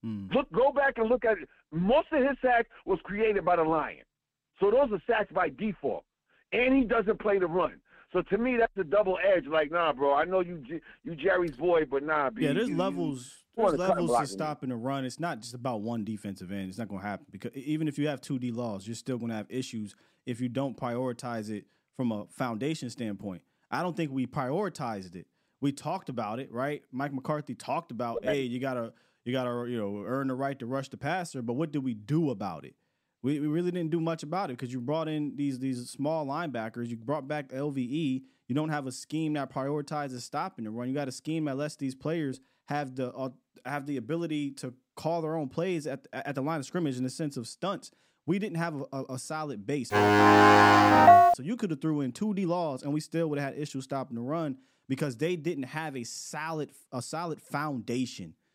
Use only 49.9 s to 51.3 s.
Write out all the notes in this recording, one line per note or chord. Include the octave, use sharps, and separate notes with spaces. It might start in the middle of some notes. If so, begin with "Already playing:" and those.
G#2 B2
C4 F4
D#2 C4 D#4
F#4 F5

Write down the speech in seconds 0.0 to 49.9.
Mm. Look, go back and look at it. Most of his sacks was created by the Lion, so those are sacks by default. And he doesn't play the run. So to me, that's a double edge. Like, nah, bro. I know you you Jerry's boy, but nah, B, Yeah, there's you- levels. There's levels to stopping the run. It's not just about one defensive end. It's not going to happen because even if you have two D laws, you're still going to have issues if you don't prioritize it from a foundation standpoint. I don't think we prioritized it. We talked about it, right? Mike McCarthy talked about, hey, you gotta, you gotta, you know, earn the right to rush the passer. But what did we do about it? We, we really didn't do much about it because you brought in these these small linebackers. You brought back LVE. You don't have a scheme that prioritizes stopping the run. You got a scheme that lets these players have the uh, have the ability to call their own plays at at the line of scrimmage in the sense of stunts. we didn't have a, a, a solid base.